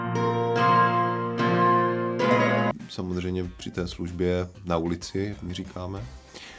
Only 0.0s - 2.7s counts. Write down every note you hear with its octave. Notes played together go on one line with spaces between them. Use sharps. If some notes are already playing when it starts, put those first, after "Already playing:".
Already playing: A#2 F3 A#3
A#4
A#2 F3 A#3
A#2 F3 A#3
A#2 G#3 B3 B4
D#5
C#5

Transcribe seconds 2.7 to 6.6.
samozřejmě při té službě na ulici, jak my říkáme.